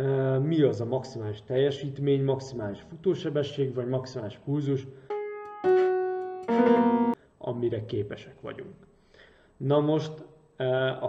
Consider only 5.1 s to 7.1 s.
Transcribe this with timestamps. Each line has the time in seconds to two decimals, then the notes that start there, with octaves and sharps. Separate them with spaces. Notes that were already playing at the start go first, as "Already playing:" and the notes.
Already playing: G#4
5.64 F#4
6.48 A#3
6.58 B3
6.66 A#3
6.76 A#3